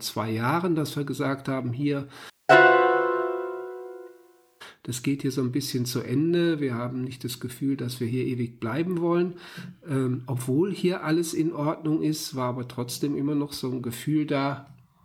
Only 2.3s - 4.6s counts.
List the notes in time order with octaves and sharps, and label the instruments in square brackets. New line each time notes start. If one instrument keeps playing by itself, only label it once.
[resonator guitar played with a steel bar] F4 F#4 B4 C5 E5 F#5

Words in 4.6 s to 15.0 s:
das geht hier so ein bisschen zu Ende. Wir haben nicht das Gefühl, dass wir hier ewig bleiben wollen. Ähm, obwohl hier alles in Ordnung ist, war aber trotzdem immer noch so ein Gefühl da,